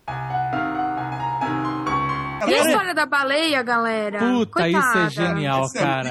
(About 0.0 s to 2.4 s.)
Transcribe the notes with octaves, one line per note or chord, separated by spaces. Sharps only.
C2 G#5
F#5
C3 D#3 F5
F#5
C2 G#5
G#5
A#5
C3 D#3 G#5
C6
C#2 C#6
C6